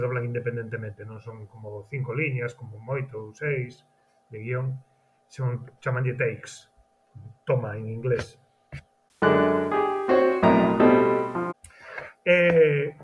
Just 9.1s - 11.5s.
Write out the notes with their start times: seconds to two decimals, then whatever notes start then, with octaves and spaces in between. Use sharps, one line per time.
9.22 F#2 D3 G#3 D4 A#4 F#6
9.71 G4 G#4
10.08 C4 F#4 C5 C#5
10.43 B1 F2 A2 E4 A#4 A#5
10.80 B2 G3 A3 C4 A4
11.35 F3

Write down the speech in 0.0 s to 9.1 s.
doblan independentemente, non son como cinco liñas, como moito ou seis de guión, son de takes, toma en inglés.